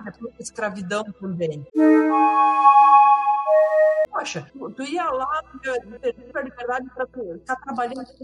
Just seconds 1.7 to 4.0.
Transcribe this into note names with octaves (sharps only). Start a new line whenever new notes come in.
D#4 A4
G#5 C#6
D#5